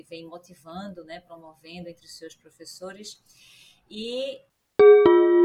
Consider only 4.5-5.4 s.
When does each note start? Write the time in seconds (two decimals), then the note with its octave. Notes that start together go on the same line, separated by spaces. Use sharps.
4.79 G#4
5.06 F4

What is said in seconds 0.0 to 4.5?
vem motivando, né, promovendo entre os seus professores. E